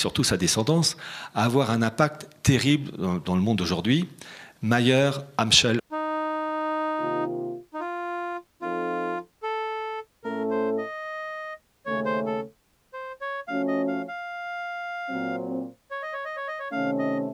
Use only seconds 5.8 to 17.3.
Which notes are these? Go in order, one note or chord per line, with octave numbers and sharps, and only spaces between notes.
D#4
C3 D#3 A#3 F4
D#4
F4
F3 C4 D#4 F4 A4
A4
A2 A3 C#4 A4 A#4
C5
D#5
D#2 C#3 A3 C#4 C#5
C5
A4
C5
C#5
F3 A3 C#4 F#4 F5
D#5
F5
F5
A#2 F#3 C4
C#5
D#5
C#5
D#5
C#5
D#5
C#5
C3 D#3 A3 C#4 F5
D#5